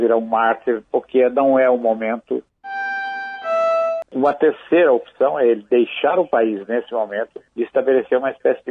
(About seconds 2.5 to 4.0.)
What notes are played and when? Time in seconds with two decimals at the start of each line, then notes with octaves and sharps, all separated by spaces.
2.67 G5
3.43 E5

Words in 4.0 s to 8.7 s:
Uma terceira opção é ele deixar o país nesse momento e estabelecer uma espécie de